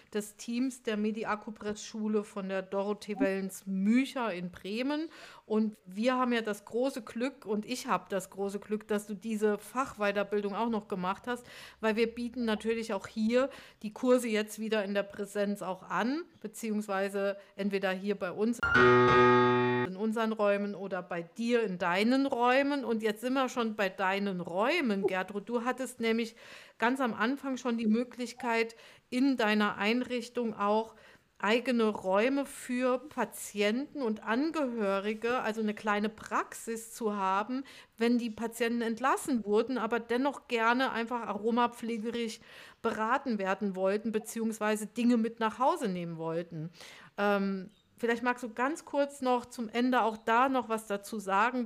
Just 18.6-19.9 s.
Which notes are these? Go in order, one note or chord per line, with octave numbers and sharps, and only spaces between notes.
F6
B2 F#6
B2